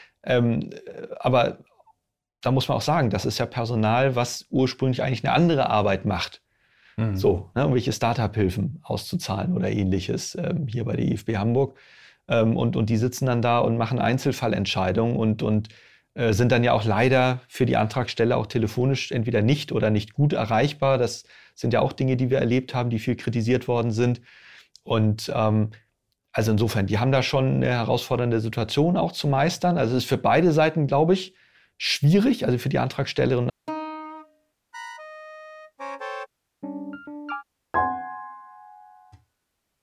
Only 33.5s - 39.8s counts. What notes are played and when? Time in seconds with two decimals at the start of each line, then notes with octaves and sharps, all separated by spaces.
33.68 D#4
34.74 A#5 B5 F#6
34.99 D#5
35.80 C#4 C5 C#5 G#5 A#5 D6
36.00 A4 C5 C#5 G5 A5
36.63 G3 C#4 D4
36.93 F6
37.07 D4
37.29 G#5 D6 F6
37.74 F#5 G#5 C6 G#6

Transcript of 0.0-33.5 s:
Ähm, aber da muss man auch sagen, das ist ja Personal, was ursprünglich eigentlich eine andere Arbeit macht. Mhm. So, ne, irgendwelche Startup-Hilfen auszuzahlen oder ähnliches ähm, hier bei der IFB Hamburg. Ähm, und, und die sitzen dann da und machen Einzelfallentscheidungen und, und äh, sind dann ja auch leider für die Antragsteller auch telefonisch entweder nicht oder nicht gut erreichbar. Das sind ja auch Dinge, die wir erlebt haben, die viel kritisiert worden sind. Und ähm, also insofern, die haben da schon eine herausfordernde Situation auch zu meistern. Also es ist für beide Seiten, glaube ich, schwierig, also für die Antragstellerinnen